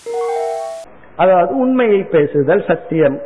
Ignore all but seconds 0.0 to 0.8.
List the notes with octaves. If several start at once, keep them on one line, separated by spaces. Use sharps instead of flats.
A#4
F#5
C#6
G5
E5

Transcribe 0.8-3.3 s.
அதாவது உண்மையை பேசுதல் சத்தியம்